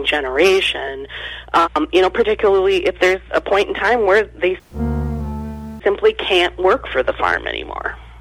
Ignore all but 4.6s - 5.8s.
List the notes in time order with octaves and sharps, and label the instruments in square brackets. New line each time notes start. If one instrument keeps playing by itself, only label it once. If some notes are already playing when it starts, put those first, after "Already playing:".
[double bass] D2 A#3
A3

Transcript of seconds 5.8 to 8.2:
simply can't work for the farm anymore.